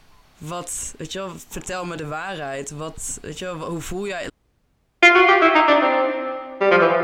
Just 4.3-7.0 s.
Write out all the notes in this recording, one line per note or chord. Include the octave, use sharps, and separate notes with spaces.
F4
F#4
G4
E4
D#4
D4
C4
G3
F3
E3